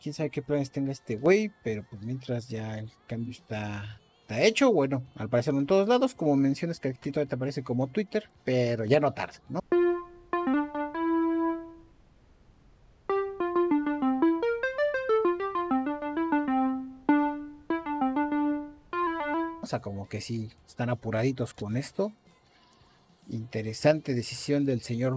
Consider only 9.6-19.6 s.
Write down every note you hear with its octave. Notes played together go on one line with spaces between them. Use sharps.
F4
F4
C4
D4
D4
E4
G4
F4
F4
D4
D4
C4
E4
A#4
C5
D5
C5
A4
F4
G4
F4
C4
D4
D4
E4
D4
C4
D4
E4
D4
C4
D4
D4
F4
E4
D4
E4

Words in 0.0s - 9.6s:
Quién sabe qué planes tenga este güey, pero pues mientras ya el cambio está, está hecho, bueno, al parecer en todos lados, como mencionas que aquí todavía te aparece como Twitter, pero ya no tarda, ¿no?